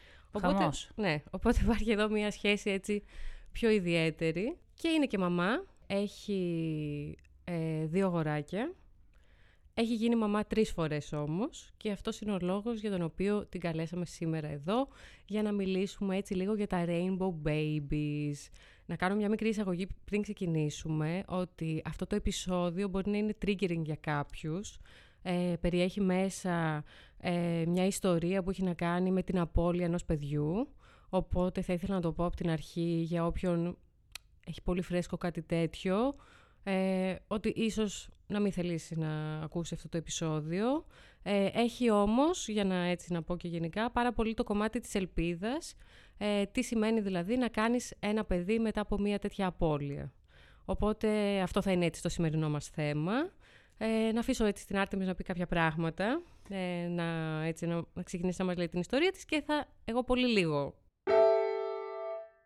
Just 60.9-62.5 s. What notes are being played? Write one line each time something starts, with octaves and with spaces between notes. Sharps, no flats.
G4 A4 E5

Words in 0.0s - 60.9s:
Οπότε, Χαμός. Ναι, οπότε υπάρχει εδώ μια σχέση έτσι πιο ιδιαίτερη. Και είναι και μαμά, έχει ε, δύο αγοράκια. Έχει γίνει μαμά τρεις φορές όμως και αυτός είναι ο λόγος για τον οποίο την καλέσαμε σήμερα εδώ για να μιλήσουμε έτσι λίγο για τα Rainbow Babies. Να κάνω μια μικρή εισαγωγή πριν ξεκινήσουμε ότι αυτό το επεισόδιο μπορεί να είναι triggering για κάποιους. Ε, περιέχει μέσα ε, μια ιστορία που έχει να κάνει με την απώλεια ενός παιδιού. Οπότε θα ήθελα να το πω από την αρχή για όποιον έχει πολύ φρέσκο κάτι τέτοιο ε, ότι ίσως να μην θελήσει να ακούσει αυτό το επεισόδιο. Ε, έχει όμως, για να έτσι να πω και γενικά, πάρα πολύ το κομμάτι της ελπίδας. Ε, τι σημαίνει δηλαδή να κάνεις ένα παιδί μετά από μια τέτοια απώλεια. Οπότε αυτό θα είναι έτσι το σημερινό μας θέμα. Ε, να αφήσω έτσι την Άρτεμις να πει κάποια πράγματα, ε, να, έτσι, να, να ξεκινήσει να μας λέει την ιστορία της και θα, εγώ πολύ λίγο